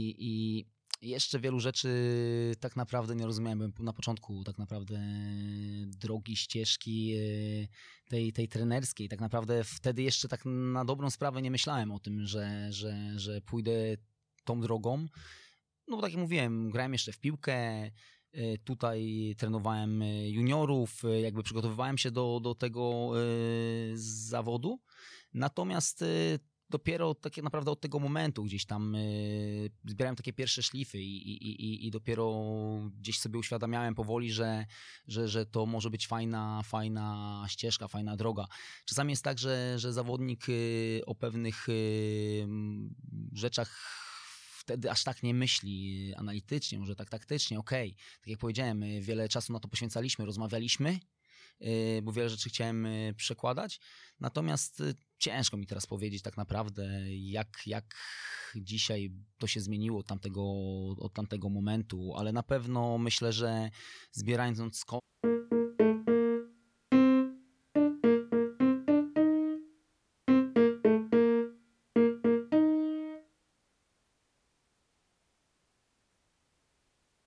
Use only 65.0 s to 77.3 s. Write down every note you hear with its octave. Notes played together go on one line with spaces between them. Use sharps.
A#3
A#3
A3
A#3
C4
D4
A#3
A#3
C4
D4
D#4
C4
A#3
A3
A#3
A#3
A#3
D#4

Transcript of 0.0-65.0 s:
i, i jeszcze wielu rzeczy tak naprawdę nie rozumiałem. Byłem na początku tak naprawdę drogi, ścieżki e, tej, tej trenerskiej. Tak naprawdę wtedy jeszcze tak na dobrą sprawę nie myślałem o tym, że, że, że pójdę tą drogą. No bo tak jak mówiłem, grałem jeszcze w piłkę, e, Tutaj trenowałem juniorów, e, jakby przygotowywałem się do, do tego zawodu. Natomiast dopiero tak naprawdę od tego momentu gdzieś tam y, zbierałem takie pierwsze szlify i, i, i, i dopiero gdzieś sobie uświadamiałem powoli, że, że, że to może być fajna, fajna ścieżka, fajna droga. Czasami jest tak, że, że zawodnik y, o pewnych y, rzeczach wtedy aż tak nie myśli analitycznie, może tak taktycznie, okej. Okay. Tak jak powiedziałem, wiele czasu na to poświęcaliśmy, rozmawialiśmy, bo wiele rzeczy chciałem przekładać. Natomiast ciężko mi teraz powiedzieć tak naprawdę, jak, jak dzisiaj to się zmieniło od tamtego, od tamtego momentu, ale na pewno myślę, że zbierając